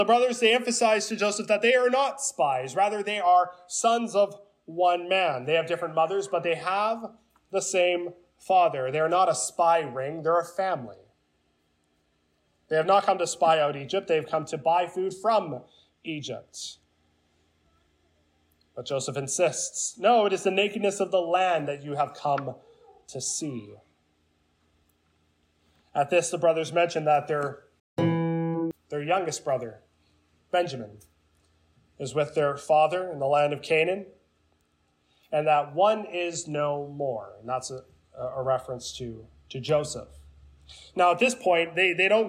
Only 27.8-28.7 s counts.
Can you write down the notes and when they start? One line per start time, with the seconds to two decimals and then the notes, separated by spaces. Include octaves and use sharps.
27.98 E3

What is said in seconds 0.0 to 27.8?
brothers, they emphasize to Joseph that they are not spies. Rather, they are sons of one man. They have different mothers, but they have the same father. They are not a spy ring, they're a family. They have not come to spy out Egypt, they've come to buy food from Egypt. But Joseph insists no, it is the nakedness of the land that you have come to see. At this, the brothers mention that their,